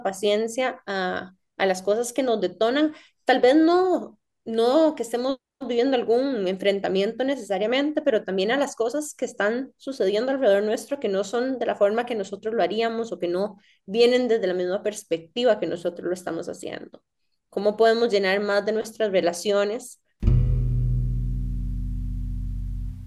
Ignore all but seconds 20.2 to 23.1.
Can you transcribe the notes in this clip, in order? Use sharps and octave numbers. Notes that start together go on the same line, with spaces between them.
F#1 B2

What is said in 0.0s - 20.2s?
paciencia a, a las cosas que nos detonan, tal vez no, no que estemos viviendo algún enfrentamiento necesariamente, pero también a las cosas que están sucediendo alrededor nuestro que no son de la forma que nosotros lo haríamos o que no vienen desde la misma perspectiva que nosotros lo estamos haciendo. ¿Cómo podemos llenar más de nuestras relaciones